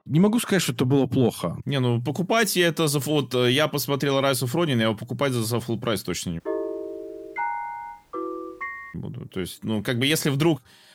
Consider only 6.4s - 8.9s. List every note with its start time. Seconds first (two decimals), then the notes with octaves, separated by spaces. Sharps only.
6.45 E4 F4 G4 A4 D#5
7.36 G#5 A#5 F#6 C7
8.13 E4 F#4 B4 D6
8.61 C#6 A#6 C7